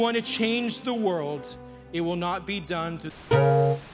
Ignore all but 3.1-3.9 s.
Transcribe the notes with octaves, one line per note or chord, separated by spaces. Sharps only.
C#3 A#4